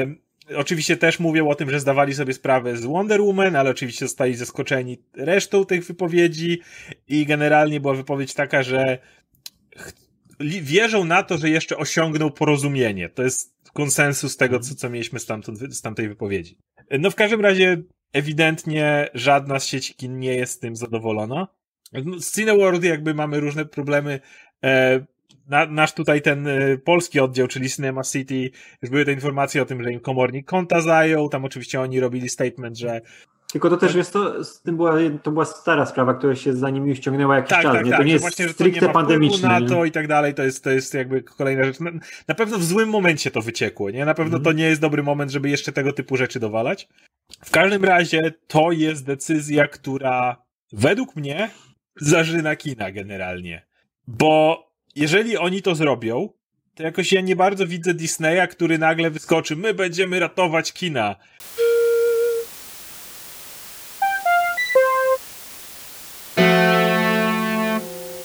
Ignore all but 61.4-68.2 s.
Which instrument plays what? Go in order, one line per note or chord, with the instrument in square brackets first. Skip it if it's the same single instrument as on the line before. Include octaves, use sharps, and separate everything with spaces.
[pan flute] A#4
[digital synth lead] G5
F5
B6
C5
[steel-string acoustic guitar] F3 F#4 C5 [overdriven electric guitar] A3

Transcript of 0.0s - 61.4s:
Oczywiście też mówią o tym, że zdawali sobie sprawę z Wonder Woman, ale oczywiście zostali zaskoczeni resztą tych wypowiedzi i generalnie była wypowiedź taka, że wierzą na to, że jeszcze osiągną porozumienie. To jest konsensus tego, co, co mieliśmy z, tamtej wypowiedzi. No w każdym razie ewidentnie żadna z sieci kin nie jest z tym zadowolona. Z Cineworld jakby mamy różne problemy. Na, nasz tutaj ten y, polski oddział, czyli Cinema City, już były te informacje o tym, że im komornik konta zajął, tam oczywiście oni robili statement, że tylko to też jest to, z tym była, to była stara sprawa, która się za nimi ściągnęła jakiś tak, czas. Tak, nie? To tak, nie jest właśnie, nie ma pandemiczne. na to i tak dalej, to jest, to jest jakby kolejna rzecz. Na, na pewno w złym momencie to wyciekło, nie? Na pewno mm. to nie jest dobry moment, żeby jeszcze tego typu rzeczy dowalać. W każdym razie to jest decyzja, która według mnie zażyna kina generalnie. Bo jeżeli oni to zrobią, to jakoś ja nie bardzo widzę Disneya, który nagle wyskoczy, my będziemy ratować kina.